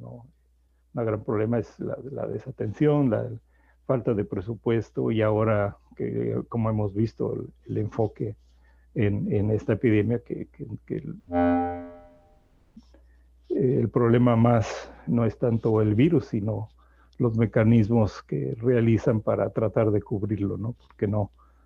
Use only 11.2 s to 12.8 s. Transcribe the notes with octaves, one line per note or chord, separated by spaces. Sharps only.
F2